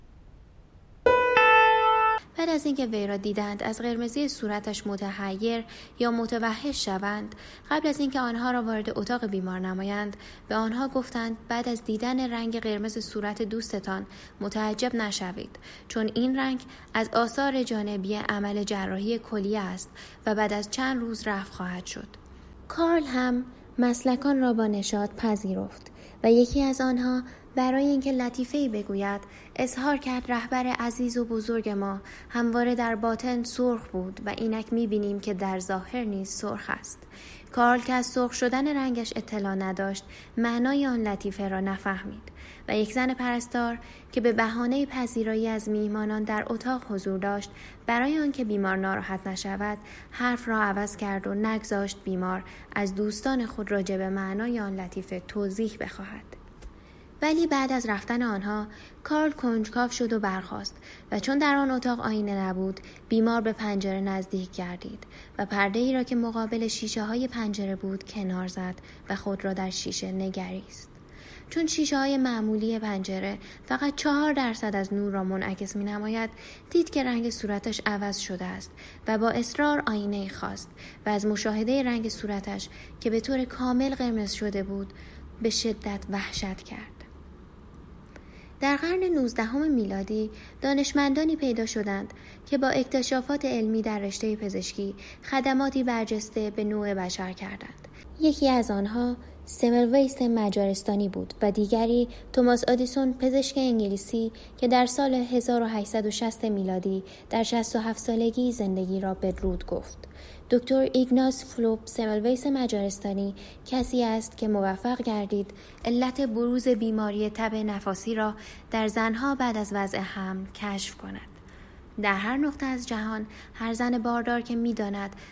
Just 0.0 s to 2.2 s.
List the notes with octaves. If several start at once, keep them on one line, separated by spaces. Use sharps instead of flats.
B4
A4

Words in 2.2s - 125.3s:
بعد از اینکه وی را دیدند از قرمزی صورتش متحیر یا متوحش شوند قبل از اینکه آنها را وارد اتاق بیمار نمایند به آنها گفتند بعد از دیدن رنگ قرمز صورت دوستتان متعجب نشوید چون این رنگ از آثار جانبی عمل جراحی کلیه است و بعد از چند روز رفت خواهد شد. کارل هم مسلکان را با نشاط پذیرفت و یکی از آنها برای اینکه لطیفه ای بگوید اظهار کرد رهبر عزیز و بزرگ ما همواره در باطن سرخ بود و اینک می‌بینیم که در ظاهر نیز سرخ است. کارل که از سرخ شدن رنگش اطلاع نداشت معنای آن لطیفه را نفهمید و یک زن پرستار که به بهانه پذیرایی از میهمانان در اتاق حضور داشت برای آنکه بیمار ناراحت نشود حرف را عوض کرد و نگذاشت بیمار از دوستان خود راجع به معنای آن لطیفه توضیح بخواهد. ولی بعد از رفتن آنها کارل کنجکاف شد و برخاست و چون در آن اتاق آینه نبود بیمار به پنجره نزدیک گردید و پرده ای را که مقابل شیشه های پنجره بود کنار زد و خود را در شیشه نگریست. چون شیشه های معمولی پنجره فقط چهار درصد از نور را منعکس می نماید دید که رنگ صورتش عوض شده است و با اصرار آینه خواست و از مشاهده رنگ صورتش که به طور کامل قرمز شده بود به شدت وحشت کرد. در قرن 19 میلادی دانشمندانی پیدا شدند که با اکتشافات علمی در رشته پزشکی خدماتی برجسته به نوع بشر کردند. یکی از آنها وایس مجارستانی بود و دیگری توماس آدیسون پزشک انگلیسی که در سال 1860 میلادی در 67 سالگی زندگی را بدرود گفت. دکتر ایگناس فیلیپ سملوایس مجارستانی کسی است که موفق گردید علت بروز بیماری تب نفاسی را در زنها بعد از وضع هم کشف کند. در هر نقطه از جهان هر زن باردار که می‌داند